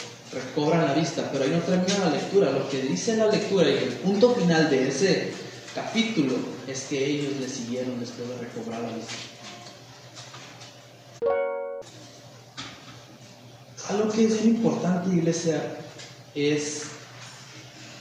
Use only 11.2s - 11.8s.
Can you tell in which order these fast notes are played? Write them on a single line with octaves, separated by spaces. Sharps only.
A#4 C#5 F#5